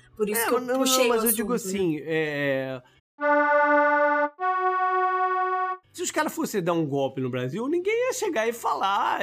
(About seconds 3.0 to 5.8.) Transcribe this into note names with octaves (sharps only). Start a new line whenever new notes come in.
D4
F#4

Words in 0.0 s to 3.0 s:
Por isso é, que eu não, puxei não, mas eu digo assim, é